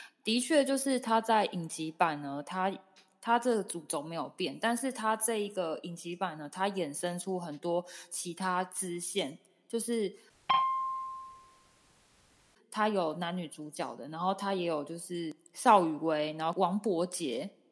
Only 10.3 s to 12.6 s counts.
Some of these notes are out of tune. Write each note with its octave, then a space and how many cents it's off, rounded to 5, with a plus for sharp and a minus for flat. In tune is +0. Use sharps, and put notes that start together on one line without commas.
C6 +15